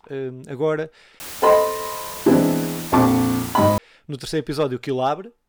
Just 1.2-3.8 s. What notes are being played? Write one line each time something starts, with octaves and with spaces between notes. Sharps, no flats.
A4 C5 D#5 B5 C6
E3 G#3 B3 C4 D4 E4
A#1 F2 A5 C#6 D6
G#2 D#5 B5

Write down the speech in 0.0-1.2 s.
Uh, agora,